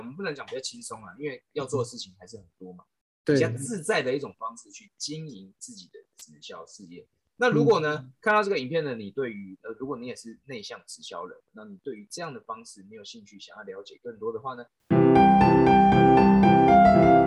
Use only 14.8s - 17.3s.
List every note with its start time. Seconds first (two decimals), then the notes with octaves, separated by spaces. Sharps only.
14.91 C3 E3
15.15 C2 G5
15.41 C3 E3 A5
15.66 C2 G5
15.92 C3 E3 G5
16.17 C2 A5
16.43 C3 E3 G5
16.68 C2 F5
16.85 E5
16.94 C3 E3
17.03 F5